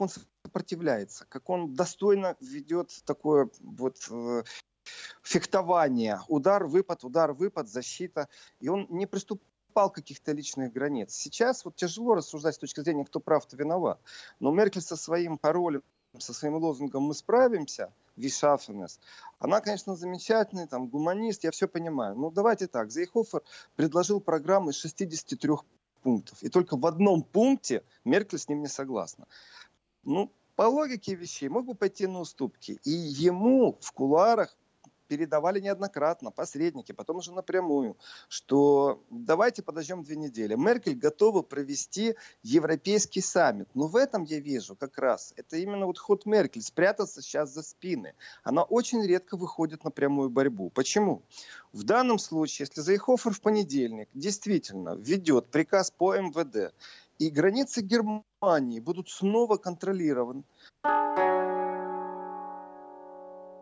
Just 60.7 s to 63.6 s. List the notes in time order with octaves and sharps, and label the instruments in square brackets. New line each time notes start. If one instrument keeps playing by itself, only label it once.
[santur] D4 G#4
F#3 G#5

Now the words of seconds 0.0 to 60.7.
он сопротивляется, как он достойно ведет такое вот э, фехтование. Удар, выпад, удар, выпад, защита. И он не приступал каких-то личных границ. Сейчас вот тяжело рассуждать с точки зрения, кто прав, кто виноват. Но Меркель со своим паролем, со своим лозунгом «мы справимся», Вишафенес. Она, конечно, замечательный, там, гуманист, я все понимаю. Но давайте так, Зейхофер предложил программу из 63 пунктов. И только в одном пункте Меркель с ним не согласна. Ну, по логике вещей мог бы пойти на уступки. И ему в кулуарах передавали неоднократно, посредники, потом уже напрямую, что давайте подождем две недели. Меркель готова провести европейский саммит. Но в этом я вижу как раз, это именно вот ход Меркель, спрятаться сейчас за спины. Она очень редко выходит на прямую борьбу. Почему? В данном случае, если Зайхофер в понедельник действительно введет приказ по МВД, и границы Германии будут снова контролированы,